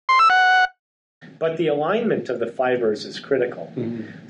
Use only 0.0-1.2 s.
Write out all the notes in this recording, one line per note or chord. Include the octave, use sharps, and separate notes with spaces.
C6
E6
F#5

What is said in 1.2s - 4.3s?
But the alignment of the fibers is critical. Mm-hmm.